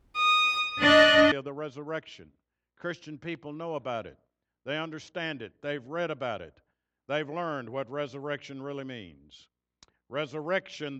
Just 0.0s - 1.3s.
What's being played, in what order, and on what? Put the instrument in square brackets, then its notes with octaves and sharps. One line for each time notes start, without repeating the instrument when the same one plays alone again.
[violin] D#6
[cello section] D4 D#5 [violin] F#6